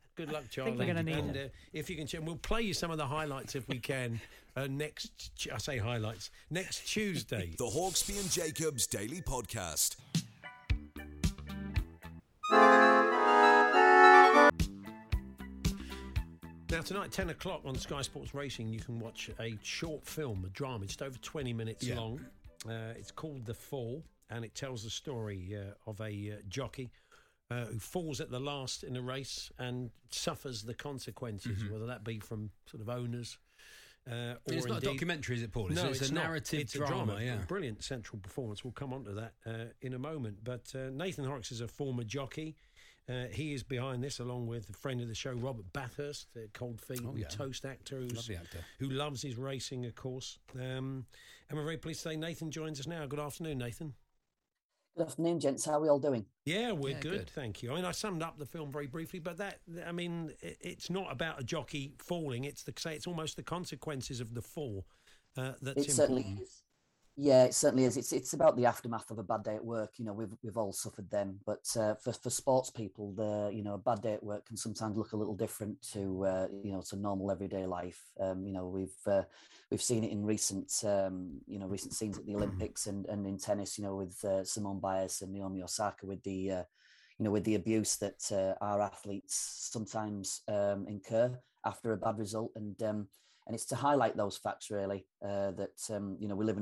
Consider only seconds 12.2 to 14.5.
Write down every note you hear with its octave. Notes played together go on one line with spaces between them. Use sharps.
D#6
A3 C4 F4 G#4 E6
D6
D#6
E6
B3 D#4 G#4 B5
F6
E6
C#4 F#4 A4 F6
E6
D6
C#6
B3 D4 D6